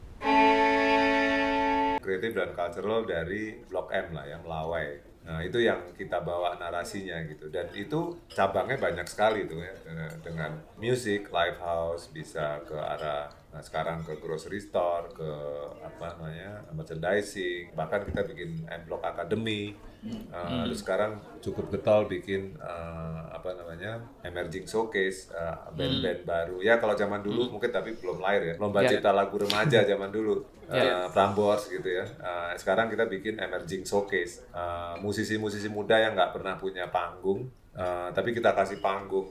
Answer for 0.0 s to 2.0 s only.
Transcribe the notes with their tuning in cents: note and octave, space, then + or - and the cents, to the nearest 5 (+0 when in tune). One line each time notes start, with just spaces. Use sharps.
A3 +0 C#4 +0